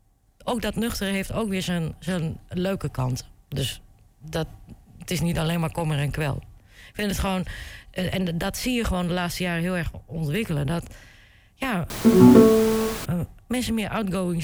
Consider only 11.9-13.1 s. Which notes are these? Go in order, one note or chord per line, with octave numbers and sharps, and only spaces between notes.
A3
F#3
B2
F#2
A3